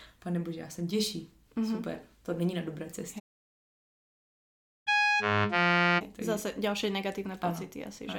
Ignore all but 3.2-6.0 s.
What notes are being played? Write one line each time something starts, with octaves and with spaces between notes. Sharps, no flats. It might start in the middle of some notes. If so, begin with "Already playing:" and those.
G#5
G#2
F3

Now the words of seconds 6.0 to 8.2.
Hey, takže... Zase další negativní pocity ano, asi, že?